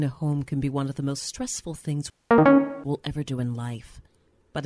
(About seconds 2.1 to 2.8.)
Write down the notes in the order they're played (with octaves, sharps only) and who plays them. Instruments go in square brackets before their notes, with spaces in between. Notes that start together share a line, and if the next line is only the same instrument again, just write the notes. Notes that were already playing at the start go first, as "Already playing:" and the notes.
[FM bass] A#3
D#3
C#4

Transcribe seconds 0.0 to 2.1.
a home can be one of the most stressful things